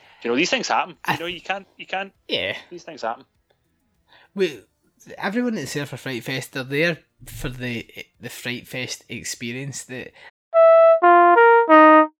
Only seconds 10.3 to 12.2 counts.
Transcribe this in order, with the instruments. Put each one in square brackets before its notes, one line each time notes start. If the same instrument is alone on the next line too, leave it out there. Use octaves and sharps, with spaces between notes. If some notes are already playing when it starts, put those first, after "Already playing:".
[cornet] E5
F4
A#4
D#4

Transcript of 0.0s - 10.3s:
you know these things happen. You know you can't you can't yeah. these things happen. We, everyone that's there for Fright Fest, they're there for the the Fright Fest experience. That